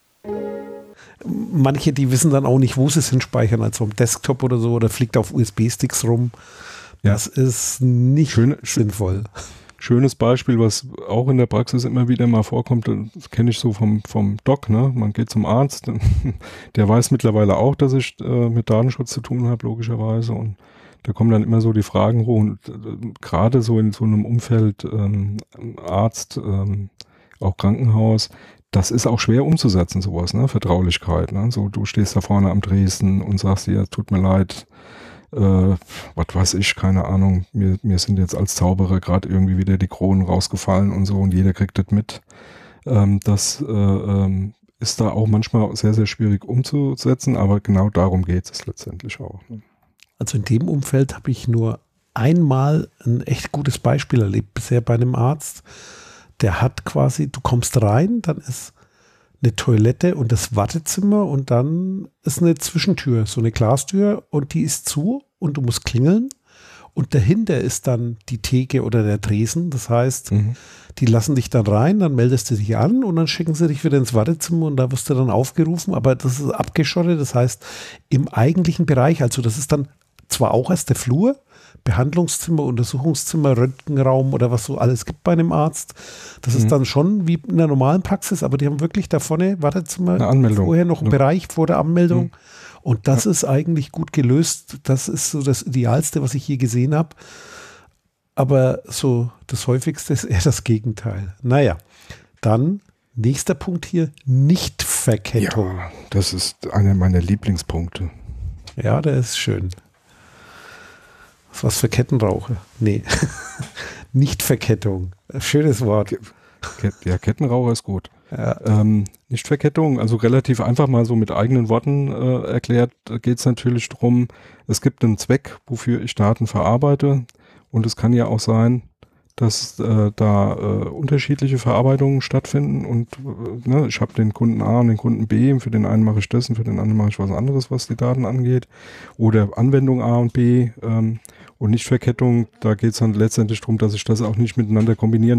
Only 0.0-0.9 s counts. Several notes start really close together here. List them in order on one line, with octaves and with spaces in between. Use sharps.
G#3 G#4 A#4 C#4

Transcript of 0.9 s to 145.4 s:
Manche, die wissen dann auch nicht, wo sie es hinspeichern, also am Desktop oder so, oder fliegt auf USB-Sticks rum. Ja. Das ist nicht Schön, sinnvoll. Schönes Beispiel, was auch in der Praxis immer wieder mal vorkommt, das kenne ich so vom, vom Doc, ne? Man geht zum Arzt, der weiß mittlerweile auch, dass ich äh, mit Datenschutz zu tun habe, logischerweise. Und da kommen dann immer so die Fragen hoch. Und äh, gerade so in so einem Umfeld ähm, Arzt, ähm, auch Krankenhaus, das ist auch schwer umzusetzen, sowas, ne? Vertraulichkeit. Ne? So, du stehst da vorne am Dresden und sagst dir, tut mir leid, äh, was weiß ich, keine Ahnung, mir, mir sind jetzt als Zauberer gerade irgendwie wieder die Kronen rausgefallen und so und jeder kriegt das mit. Ähm, das äh, ähm, ist da auch manchmal sehr, sehr schwierig umzusetzen, aber genau darum geht es letztendlich auch. Ne? Also in dem Umfeld habe ich nur einmal ein echt gutes Beispiel erlebt, bisher bei einem Arzt der hat quasi, du kommst rein, dann ist eine Toilette und das Wartezimmer und dann ist eine Zwischentür, so eine Glastür und die ist zu und du musst klingeln. Und dahinter ist dann die Theke oder der Tresen. Das heißt, mhm. die lassen dich dann rein, dann meldest du dich an und dann schicken sie dich wieder ins Wartezimmer und da wirst du dann aufgerufen. Aber das ist abgeschottet. Das heißt, im eigentlichen Bereich, also das ist dann zwar auch erst der Flur, Behandlungszimmer, Untersuchungszimmer, Röntgenraum oder was so alles gibt bei einem Arzt. Das mhm. ist dann schon wie in der normalen Praxis, aber die haben wirklich da vorne, Wartezimmer, vorher noch einen ja. Bereich vor der Anmeldung. Mhm. Und das ja. ist eigentlich gut gelöst. Das ist so das Idealste, was ich hier gesehen habe. Aber so das häufigste ist eher das Gegenteil. Naja, dann nächster Punkt hier, Nichtverkettung. Ja, das ist einer meiner Lieblingspunkte. Ja, der ist schön. Was für Kettenrauche? Nee. Nichtverkettung. Schönes Wort. Ja, Kettenraucher ist gut. Ja. Ähm, Nichtverkettung, also relativ einfach mal so mit eigenen Worten äh, erklärt, geht es natürlich darum, es gibt einen Zweck, wofür ich Daten verarbeite. Und es kann ja auch sein, dass äh, da äh, unterschiedliche Verarbeitungen stattfinden und äh, ne, ich habe den Kunden A und den Kunden B, für den einen mache ich das und für den anderen mache ich was anderes, was die Daten angeht. Oder Anwendung A und B ähm, und Nichtverkettung, da geht es dann letztendlich darum, dass ich das auch nicht miteinander kombinieren